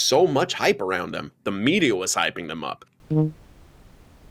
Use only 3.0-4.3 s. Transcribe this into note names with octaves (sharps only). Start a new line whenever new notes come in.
D#3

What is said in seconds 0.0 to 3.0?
so much hype around them. The media was hyping them up.